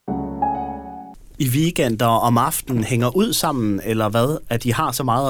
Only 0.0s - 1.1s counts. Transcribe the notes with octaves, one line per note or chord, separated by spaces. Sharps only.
C#2 C#3 F#3 A3 F#5
G#5
F#5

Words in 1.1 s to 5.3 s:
i weekender og om aftenen hænger ud sammen, eller hvad, at I har så meget